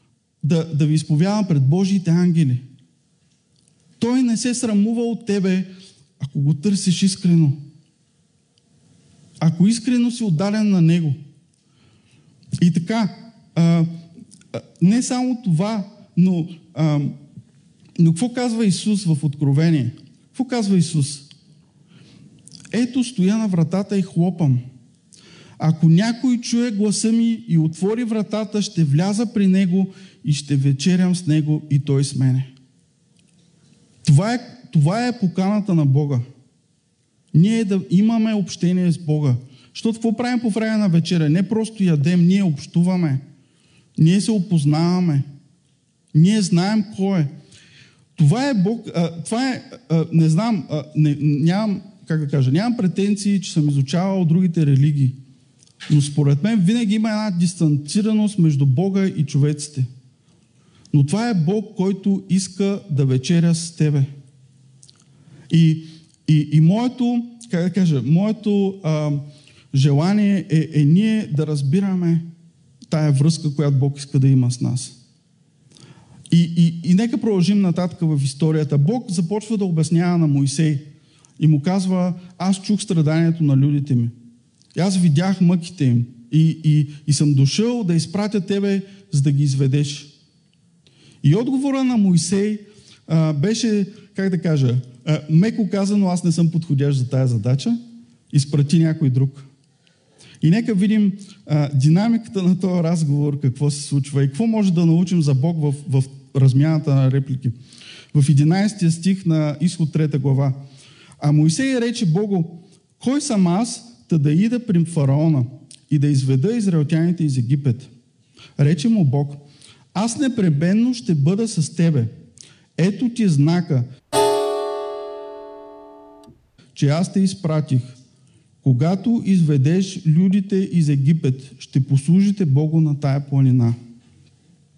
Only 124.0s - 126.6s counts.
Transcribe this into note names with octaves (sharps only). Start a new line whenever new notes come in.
D4 E4 F#4 G#4 A5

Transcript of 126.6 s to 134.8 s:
че аз те изпратих. Когато изведеш людите из Египет, ще послужите Богу на тая планина.